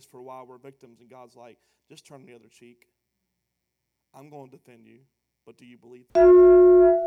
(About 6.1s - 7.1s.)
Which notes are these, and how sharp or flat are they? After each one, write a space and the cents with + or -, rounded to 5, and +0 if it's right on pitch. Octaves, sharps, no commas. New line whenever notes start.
F#4 -45 E5 +20